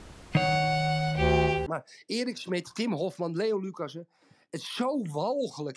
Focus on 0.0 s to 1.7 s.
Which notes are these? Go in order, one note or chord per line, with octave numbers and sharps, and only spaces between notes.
D#3 C#5 F#5
D2 G4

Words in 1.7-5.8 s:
Maar, Erik Smit, Tim Hofman, Leo Lucassen. Het is zo walgelijk.